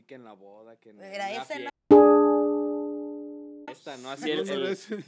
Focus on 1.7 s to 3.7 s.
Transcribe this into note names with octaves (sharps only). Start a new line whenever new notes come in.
D4 G#4